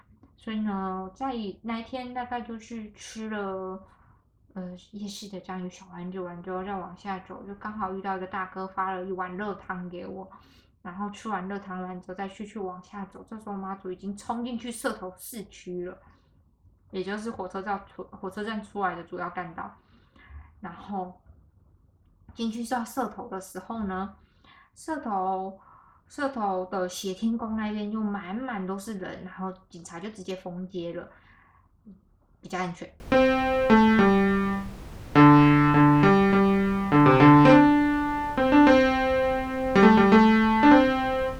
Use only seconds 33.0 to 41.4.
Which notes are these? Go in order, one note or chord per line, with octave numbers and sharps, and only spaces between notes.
C4
A3
G3
D3
D3
G3
G3
D3
C3
D3
C4
D4
C4
D4
C4
G3
A3
G3
A3
D4
C4